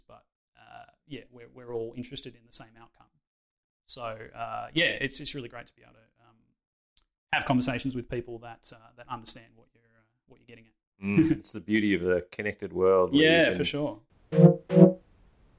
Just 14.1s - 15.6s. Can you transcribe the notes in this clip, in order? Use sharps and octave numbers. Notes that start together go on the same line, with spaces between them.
D#3 F3
E3 F#3